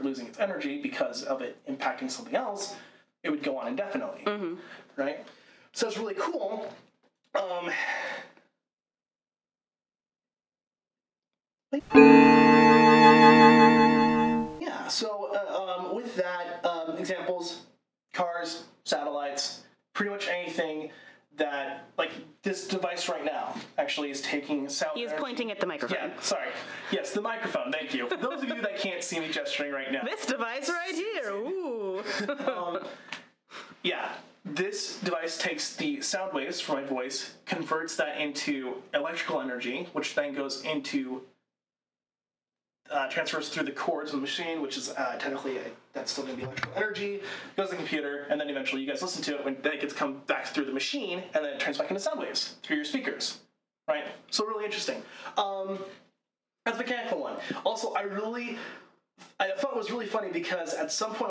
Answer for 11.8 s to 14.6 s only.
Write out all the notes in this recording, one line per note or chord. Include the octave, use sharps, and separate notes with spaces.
D#3 A#3 C#4 A4 A5 D#7